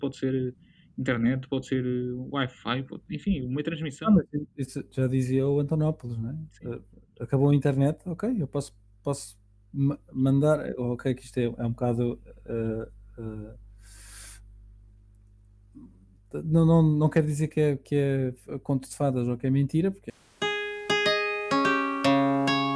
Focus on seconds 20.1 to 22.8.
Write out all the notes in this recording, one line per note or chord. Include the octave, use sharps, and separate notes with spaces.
G#4
G#4
D#5
C#4
G4
C#3
C#5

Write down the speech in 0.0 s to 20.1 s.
pode ser internet, pode ser uh, Wi-Fi, pode, enfim, de transmissão. Ah, isso já dizia o Antonopoulos, né? Uh, acabou a internet, ok, eu posso, posso mandar. Ok, que isto é, é um bocado. Uh, não, não, não quer dizer que é, que é conto de fadas ou que é mentira, porque